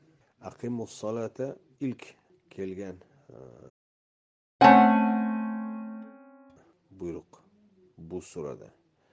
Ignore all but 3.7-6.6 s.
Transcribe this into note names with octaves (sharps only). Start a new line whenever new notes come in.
A3 C4 C#4 F#5 G#5